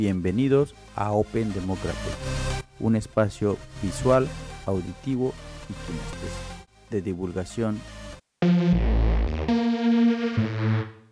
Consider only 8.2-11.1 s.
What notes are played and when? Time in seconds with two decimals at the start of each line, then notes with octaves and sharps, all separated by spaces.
8.42 F3
8.73 A1
9.26 D#2
9.48 A#3
10.37 A2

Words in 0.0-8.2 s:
Bienvenidos a Open Democracy, un espacio visual, auditivo y de divulgación